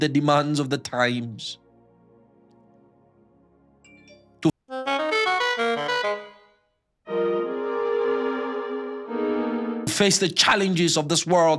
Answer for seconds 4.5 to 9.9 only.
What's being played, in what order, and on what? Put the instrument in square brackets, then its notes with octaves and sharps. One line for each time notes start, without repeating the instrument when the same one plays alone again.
[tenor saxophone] C4
C#4
D#4
A4
F#4
B4
A#3
D3
B4
G#3
[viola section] F3 G3 A#4 D#5
C4 G#4 A#4 D5
A#3 B3 D#4 G#4 A4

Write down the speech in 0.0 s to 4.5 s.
the demands of the times. To